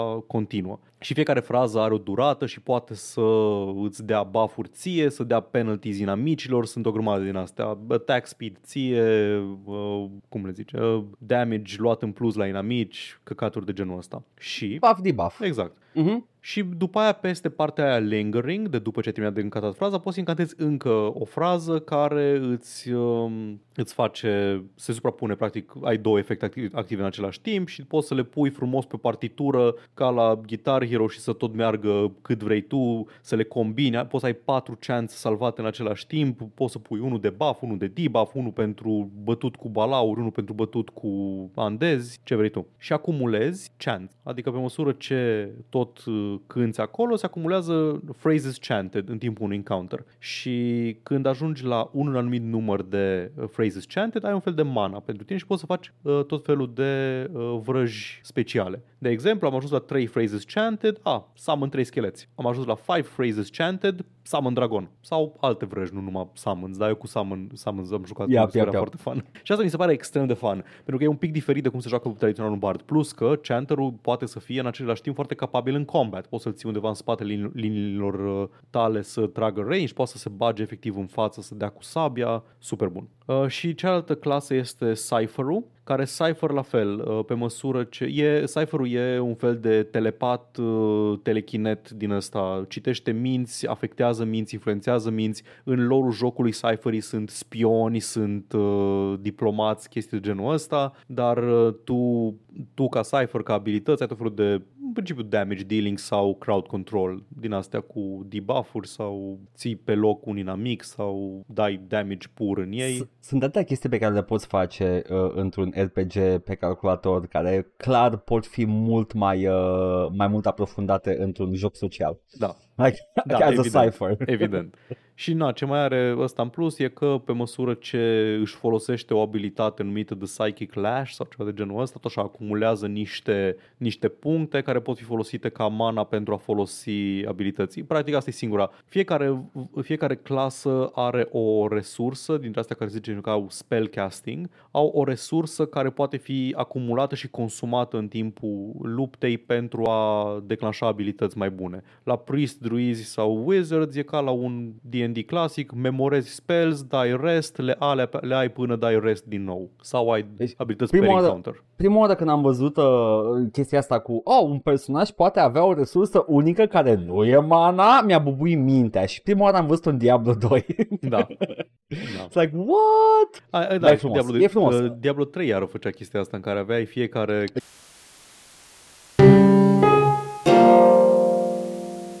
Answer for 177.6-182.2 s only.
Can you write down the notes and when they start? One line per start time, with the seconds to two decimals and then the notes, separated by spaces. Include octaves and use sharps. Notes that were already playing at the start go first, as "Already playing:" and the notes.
179.19 C#3 G3
179.83 G#4
180.46 F3 G3 A#3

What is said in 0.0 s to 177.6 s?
continuă. Și fiecare frază are o durată și poate să îți dea buff-uri ție, să dea penalties inamicilor, sunt o grămadă din astea. Attack speed ție, uh, cum le zice, uh, damage luat în plus la inamici, căcaturi de genul ăsta. Și, Buff debuff. exact. Mhm. Și după aia, peste partea aia lingering, de după ce ai terminat de încantat fraza, poți să încantezi încă o frază care îți, um, îți face, se suprapune, practic, ai două efecte active, active în același timp și poți să le pui frumos pe partitură ca la Guitar Hero și să tot meargă cât vrei tu, să le combini. Poți să ai patru chance salvate în același timp, poți să pui unul de buff, unul de debuff, unul pentru bătut cu balauri, unul pentru bătut cu andezi, ce vrei tu. Și acumulezi chance, adică pe măsură ce tot uh, cânți acolo, se acumulează phrases chanted în timpul unui encounter. Și când ajungi la un anumit număr de uh, phrases chanted, ai un fel de mana pentru tine și poți să faci uh, tot felul de uh, vrăji speciale. De exemplu, am ajuns la 3 phrases chanted, a, summon 3 scheleți. Am ajuns la 5 phrases chanted, summon dragon. Sau alte vrăji, nu numai summons, dar eu cu summon, summons am jucat, Iap, mi se părea iap, foarte fun. Și asta mi se pare extrem de fun, pentru că e un pic diferit de cum se joacă tradițional un bard. Plus că chanterul poate să fie în același timp foarte capabil în combat. Poți să-l ții undeva în spatele lin- liniilor uh, tale să tragă range, poate să se bage efectiv în față, să dea cu sabia, super bun. Uh, și cealaltă clasă este Cypher-ul, care Cypher la fel, uh, pe măsură ce... E, Cypher-ul e un fel de telepat, uh, telechinet din ăsta, citește minți, afectează minți, influențează minți. În lorul jocului Cypherii sunt spioni, sunt uh, diplomați, chestii de genul ăsta, dar uh, tu, tu ca Cypher, ca abilități, ai tot felul de în principiu damage dealing sau crowd control din astea cu debuff-uri sau ții pe loc un inamic sau dai damage pur în ei. S- Sunt atâtea chestii pe care le poți face uh, într-un RPG pe calculator care clar pot fi mult mai, uh, mai mult aprofundate într-un joc social. Da, Like, Da, as evident. a cipher. evident. Și na, ce mai are ăsta în plus e că pe măsură ce își folosește o abilitate numită de Psychic Lash sau ceva de genul ăsta, tot așa acumulează niște, niște puncte care pot fi folosite ca mana pentru a folosi abilității. Practic asta e singura. Fiecare, fiecare clasă are o resursă, dintre astea care zice că au spellcasting, au o resursă care poate fi acumulată și consumată în timpul luptei pentru a declanșa abilități mai bune. La priest, druizi sau wizards e ca la un D&D clasic, memorezi spells, dai rest, le, ale, le ai până dai rest din nou. Sau ai Deci, abilități pe prima oară- encounter. Prima oară când am văzut uh, chestia asta cu oh, un personaj poate avea o resursă unică care nu e mana, mi-a bubuit mintea și prima oară am văzut un Diablo 2. Da. da. It's like, what? A, a, Da, da, e frumos, Diablo, e frumos. uh, Diablo 3 iară făcea chestia asta în care aveai fiecare clasă...